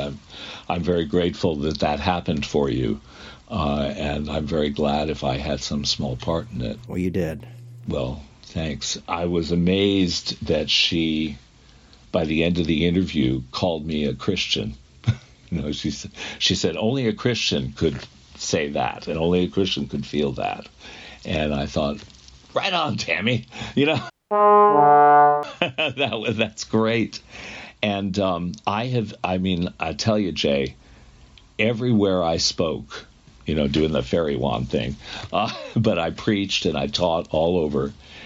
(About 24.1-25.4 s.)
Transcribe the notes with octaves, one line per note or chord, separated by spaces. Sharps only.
G#3
D3